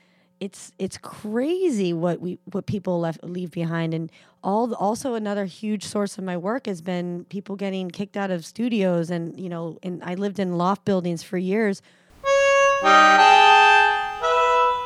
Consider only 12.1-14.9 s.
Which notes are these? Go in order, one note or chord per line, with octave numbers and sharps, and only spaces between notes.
C#5
G3 D#4 G5
G#4 G5 A5
B4 E5